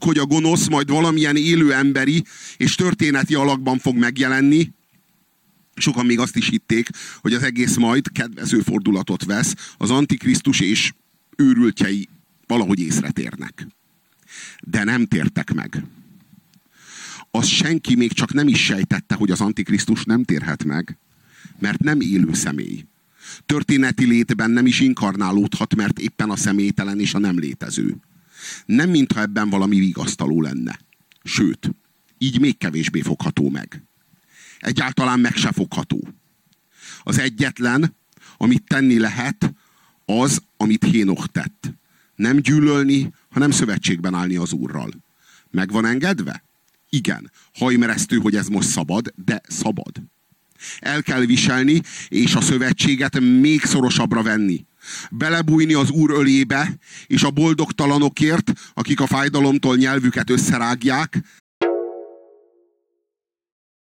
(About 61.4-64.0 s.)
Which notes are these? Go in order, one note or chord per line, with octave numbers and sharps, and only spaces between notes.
F4 G#4 A#4 C#5 E5 F#5